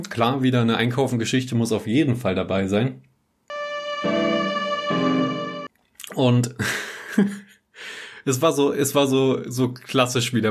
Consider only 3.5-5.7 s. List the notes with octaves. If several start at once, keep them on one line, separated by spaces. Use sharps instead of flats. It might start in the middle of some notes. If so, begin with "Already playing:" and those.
Already playing: D5
G2 E3 A3 D4
F2 C3 D#3 G#3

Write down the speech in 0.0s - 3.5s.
Klar, wieder eine Einkaufen-Geschichte muss auf jeden Fall dabei sein.